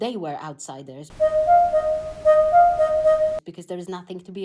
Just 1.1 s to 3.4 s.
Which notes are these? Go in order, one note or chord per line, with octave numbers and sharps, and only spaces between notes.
D#5
F5
D#5
D#5
F5
D#5
D#5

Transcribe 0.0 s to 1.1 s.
they were outsiders